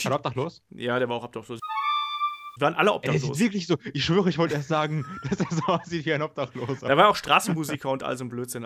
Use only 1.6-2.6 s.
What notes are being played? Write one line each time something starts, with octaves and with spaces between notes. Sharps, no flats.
D#6
A5
C#6
D6